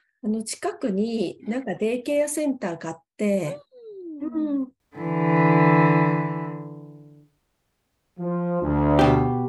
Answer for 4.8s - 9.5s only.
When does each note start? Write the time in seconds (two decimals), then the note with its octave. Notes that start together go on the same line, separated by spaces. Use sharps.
4.96 D3 E3
8.19 F3
8.62 D2
8.99 B2 G4